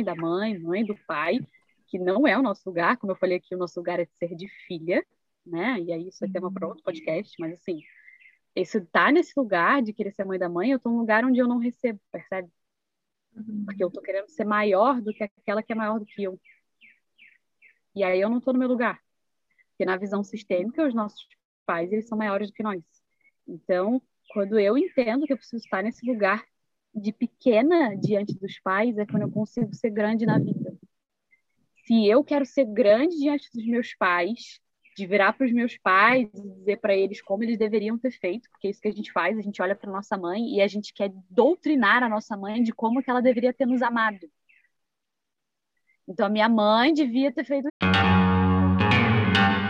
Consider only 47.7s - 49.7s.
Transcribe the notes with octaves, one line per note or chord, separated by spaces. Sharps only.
F#2
G2
F#2
G#2
B2
A#2
A2
G#2
F#2
G2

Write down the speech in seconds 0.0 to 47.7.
da mãe, mãe do pai, que não é o nosso lugar, como eu falei aqui, o nosso lugar é de ser de filha, né? E aí isso é tema para outro podcast, mas assim, esse tá nesse lugar de querer ser mãe da mãe, eu tô num lugar onde eu não recebo, percebe? Porque eu tô querendo ser maior do que aquela que é maior do que eu. E aí eu não tô no meu lugar. Porque na visão sistêmica, os nossos pais, eles são maiores do que nós. Então, quando eu entendo que eu preciso estar nesse lugar de pequena diante dos pais, é quando eu consigo ser grande na vida. Se eu quero ser grande diante dos meus pais, de virar para os meus pais e dizer para eles como eles deveriam ter feito, porque é isso que a gente faz, a gente olha para nossa mãe e a gente quer doutrinar a nossa mãe de como que ela deveria ter nos amado. Então a minha mãe devia ter feito